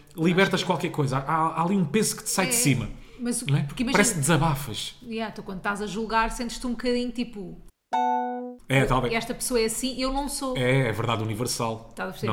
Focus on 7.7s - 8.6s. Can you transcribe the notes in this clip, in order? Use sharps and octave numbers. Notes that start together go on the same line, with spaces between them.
B3 F#5 A5